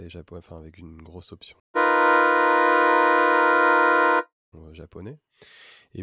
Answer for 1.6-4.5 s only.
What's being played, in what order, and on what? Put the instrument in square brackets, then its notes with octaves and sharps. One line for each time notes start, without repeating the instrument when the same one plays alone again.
[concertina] D#4 F4 A#4 B4